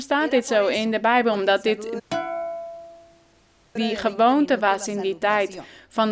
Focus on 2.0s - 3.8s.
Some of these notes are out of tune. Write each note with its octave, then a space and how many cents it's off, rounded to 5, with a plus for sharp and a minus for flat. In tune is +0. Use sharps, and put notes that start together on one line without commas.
E4 +35 F#5 +0